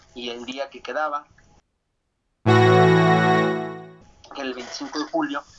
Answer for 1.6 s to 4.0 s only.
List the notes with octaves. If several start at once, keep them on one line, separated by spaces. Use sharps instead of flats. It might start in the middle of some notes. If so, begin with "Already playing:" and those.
A2 E3 F#4 A#6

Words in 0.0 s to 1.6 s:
y el día que quedaba,